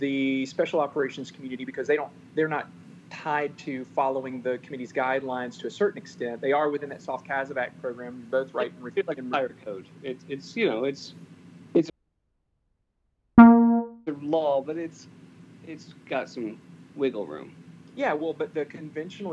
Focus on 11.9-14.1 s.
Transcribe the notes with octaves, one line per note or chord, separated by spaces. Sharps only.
A#3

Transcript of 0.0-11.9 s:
the special operations community because they don't they're not tied to following the committee's guidelines to a certain extent. They are within that soft CASEVAC program, both right and reflect like a fire code. It's it's you know it's it's